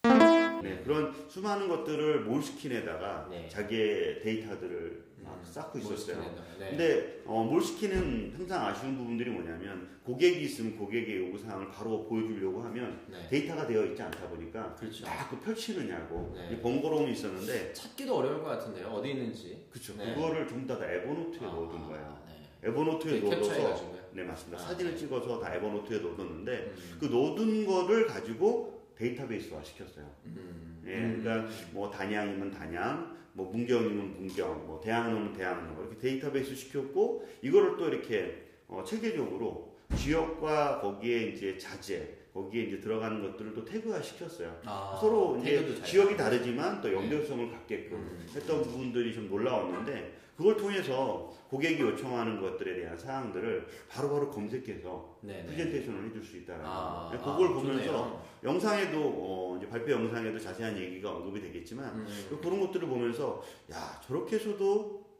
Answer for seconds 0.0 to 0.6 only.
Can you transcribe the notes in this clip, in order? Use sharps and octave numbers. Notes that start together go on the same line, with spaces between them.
A#3
C4
A3
E4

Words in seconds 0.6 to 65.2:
네, 네. 그런 수많은 것들을 몰스킨에다가 네. 자기의 데이터들을 막 음, 쌓고 있었어요. 네. 근데 어, 몰스킨은 항상 아쉬운 부분들이 뭐냐면 고객이 있으면 고객의 요구 사항을 바로 보여주려고 하면 네. 데이터가 되어 있지 않다 보니까 그렇죠. 자꾸 펼치느냐고 네. 이 번거로움이 있었는데 찾기도 어려울 것 같은데요. 어디 있는지. 네. 그거를 전부 다, 다 에버노트에 아, 넣어둔 거예요. 네. 에버노트에 넣어둬서 캡처해가지고요? 네 맞습니다. 아, 사진을 네. 찍어서 다 에버노트에 넣어뒀는데 음. 그 넣어둔 거를 가지고 데이터베이스화 시켰어요. 음. 예, 그러니까 뭐 단양이면 단양, 뭐 문경이면 문경, 뭐 대학로면 대학로 이렇게 데이터베이스 시켰고 이거를 또 이렇게 어, 체계적으로 지역과 거기에 이제 자재, 거기에 이제 들어가는 것들을 또 태그화 시켰어요. 아, 서로 이제 잘 지역이 다르지만 또 연결성을 갖게끔 음. 했던 부분들이 좀 놀라웠는데 그걸 통해서 고객이 요청하는 것들에 대한 사항들을 바로바로 검색해서 네, 네. 프레젠테이션을 해줄 수 있다는 아, 거. 그걸 아, 보면서 좋네요. 영상에도 어, 이제 발표 영상에도 자세한 얘기가 언급이 되겠지만 음. 그런 것들을 보면서 야 저렇게 해서도